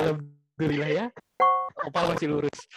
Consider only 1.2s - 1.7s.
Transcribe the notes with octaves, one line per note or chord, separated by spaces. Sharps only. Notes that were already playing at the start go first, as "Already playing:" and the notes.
C5 F#5 C#6